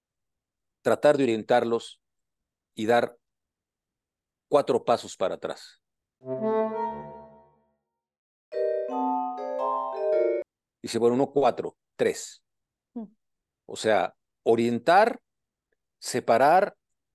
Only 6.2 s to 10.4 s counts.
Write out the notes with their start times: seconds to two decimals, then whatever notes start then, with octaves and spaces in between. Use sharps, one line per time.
6.23 C3
6.39 A3
6.72 A#4
6.85 D2
8.52 G4 A#4 B4 D5 D#5
8.88 C4 F#5 A5 D#6
9.38 G#4 C5 D5
9.59 E5 G5 G#5 A#5 C6
9.93 G4 A4 D#5
10.12 F4 F#4 A4 A#4 C#5 D5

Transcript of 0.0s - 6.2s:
tratar de orientarlos y dar cuatro pasos para atrás.